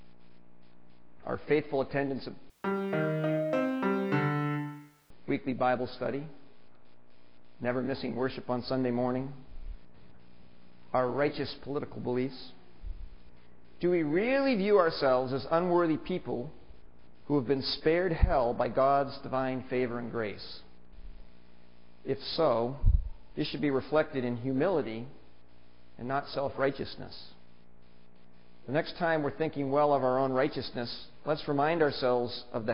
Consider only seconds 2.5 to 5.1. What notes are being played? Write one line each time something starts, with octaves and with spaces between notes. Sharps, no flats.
G3
D#3
D#4
C4
G3
D3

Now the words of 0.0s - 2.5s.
our faithful attendance at